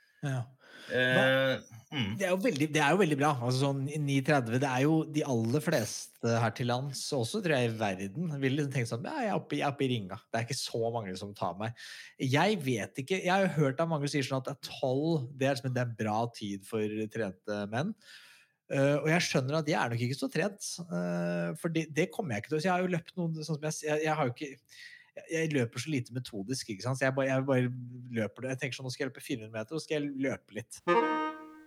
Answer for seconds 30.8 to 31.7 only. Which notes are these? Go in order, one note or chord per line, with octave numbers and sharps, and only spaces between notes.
F3
A#3
D#4